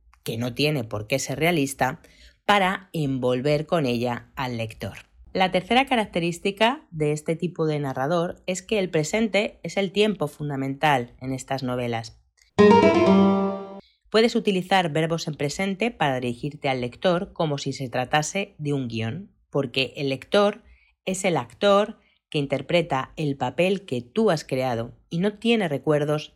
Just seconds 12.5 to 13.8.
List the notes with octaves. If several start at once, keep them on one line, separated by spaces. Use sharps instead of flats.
G#3
A#4
E4
F4
G3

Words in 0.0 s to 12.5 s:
que no tiene por qué ser realista, para envolver con ella al lector. La tercera característica de este tipo de narrador es que el presente es el tiempo fundamental en estas novelas.